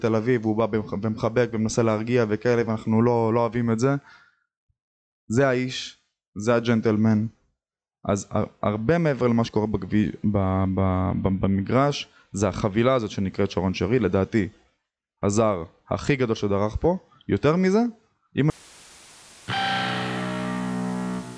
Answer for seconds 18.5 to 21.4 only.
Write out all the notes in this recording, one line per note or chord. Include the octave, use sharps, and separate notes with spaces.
B1 G5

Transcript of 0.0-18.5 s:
תל אביב והוא בא ומחבק ומנסה להרגיע וכאלה ואנחנו לא, לא אוהבים את זה. זה האיש, זה הג'נטלמן. אז הר- הרבה מעבר למה שקורה בגבי, ב, ב, ב, במגרש זה החבילה הזאת שנקראת שרון שרי לדעתי הזר הכי גדול שדרך פה יותר מזה אם